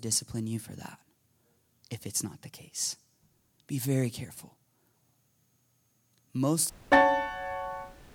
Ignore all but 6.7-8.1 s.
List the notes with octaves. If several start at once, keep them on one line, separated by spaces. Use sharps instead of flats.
C#5 F#5 A5 A6